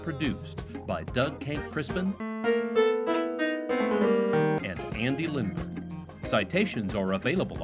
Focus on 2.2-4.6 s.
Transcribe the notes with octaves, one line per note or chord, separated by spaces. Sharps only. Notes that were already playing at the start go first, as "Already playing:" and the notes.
Already playing: A3
A#3 A#4
B3 A4
B3 E4
D#4
B3 C4
A3
G#3
G3 A#3
D#3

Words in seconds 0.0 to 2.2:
produced by Doug Kenck Crispin